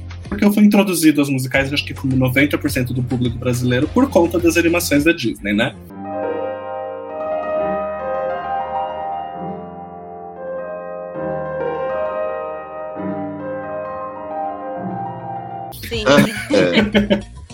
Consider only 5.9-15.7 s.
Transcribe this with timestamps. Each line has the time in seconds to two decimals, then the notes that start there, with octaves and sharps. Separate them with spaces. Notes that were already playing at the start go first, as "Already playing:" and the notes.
Already playing: G2 G3 G5
6.05 D#5
6.13 C5
6.23 A#4
6.32 C5
7.09 D#5
7.20 D#5
7.32 F5
7.43 D#5
7.55 D#2 D#3 G3
7.99 C5
8.14 C5
8.30 F5
8.44 G5
8.60 A#5
8.67 G5
8.75 A#5
8.89 A#5
9.12 F5
9.35 F2 D#3 G3
10.36 C5
10.47 C5
10.58 D#5
11.14 D#2 D#3 G3 C5
11.30 C5
11.45 C5
11.60 A#4
11.75 C5
11.89 D#5
12.05 D#5
12.95 G2 D#3 G3
13.40 C5
13.63 D#5
13.85 C6
14.01 C6
14.16 A#5
14.31 G5
14.45 F5
14.60 C5
14.75 C2 A#2 F3 F5
14.91 G5
15.05 A#5
15.20 G5
15.36 F5
15.50 F5